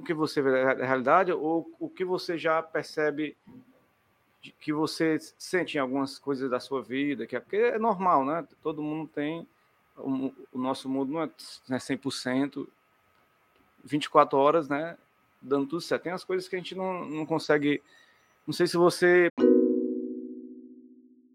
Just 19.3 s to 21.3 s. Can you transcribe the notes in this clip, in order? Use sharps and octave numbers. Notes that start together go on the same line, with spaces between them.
B3 C4 D#4 F#4 A#4 B4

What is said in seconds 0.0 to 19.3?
o que você vê da realidade ou o que você já percebe que você sente em algumas coisas da sua vida, que é, porque é normal, né? Todo mundo tem, o, o nosso mundo não é 100%, 24 horas, né? Dando tudo certo. Tem as coisas que a gente não, não consegue, não sei se você,